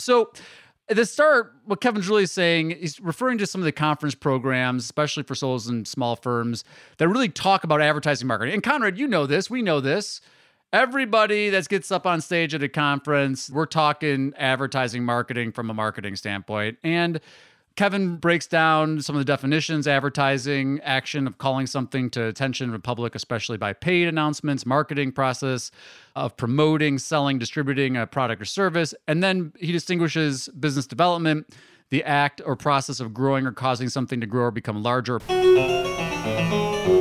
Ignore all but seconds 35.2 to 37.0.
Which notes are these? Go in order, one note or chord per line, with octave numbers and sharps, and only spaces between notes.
F#4
F#4
C3
F5
C#5
E3
D4
A2
E3
G#3
D5
F#2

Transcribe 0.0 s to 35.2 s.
So, at the start, what Kevin's really saying, he's referring to some of the conference programs, especially for souls and small firms, that really talk about advertising marketing. And Conrad, you know this, we know this. Everybody that gets up on stage at a conference, we're talking advertising marketing from a marketing standpoint. And Kevin breaks down some of the definitions advertising, action of calling something to attention of the public, especially by paid announcements, marketing process of promoting, selling, distributing a product or service. And then he distinguishes business development, the act or process of growing or causing something to grow or become larger or